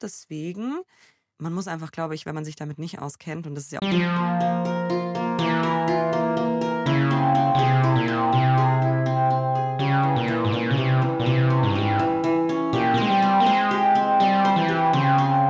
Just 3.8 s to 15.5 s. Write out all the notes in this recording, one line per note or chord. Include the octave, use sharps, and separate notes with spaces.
G3
F3 F4
A#3
A#3
A#4
F4
A#3
E3 A#3
A#4
F4
A#3
A#3
A#4
C#3 E4
C4
C4
C#3
C3 G#4
E4
A#2
C4
C3 C4
G#4
E4
C4
C4
G#4
C#3 G3
E3
A#2
E3
G#2
A#2 C#4
C#3
C3 G3
E3
A#2
C3 E3
C#4
G#2
G2
G#2 G3
E3
E3
C#4
A#2 G4
A#3
G#3 C4
G3
C4
A#3
G#3 C5
G4
C4
G3 C4
C5
E3
G4
C#3 C4
C4